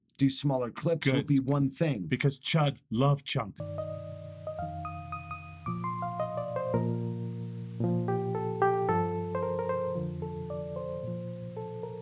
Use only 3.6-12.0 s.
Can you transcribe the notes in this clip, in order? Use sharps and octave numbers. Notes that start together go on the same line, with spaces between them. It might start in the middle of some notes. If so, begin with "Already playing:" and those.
Already playing: G2 D#3 D5
D#5
D#5
F2 D#3 F5
D#6
D#6
D#6
A#2 F3 D6
C6
F5
D#5
D5
C5
A#2 F3 A#4
A#2 F3
G4
A4
G4
G2 F3 A4
C5
A#4
A#4
C5
F2 D3 F3
A4
D5
C5
A#2 F3
A4
A#4